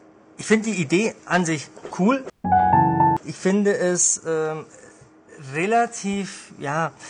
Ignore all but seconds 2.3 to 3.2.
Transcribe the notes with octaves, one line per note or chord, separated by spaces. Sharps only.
F#2 G#5
F#5
G#5
C#3 E3 A5
A5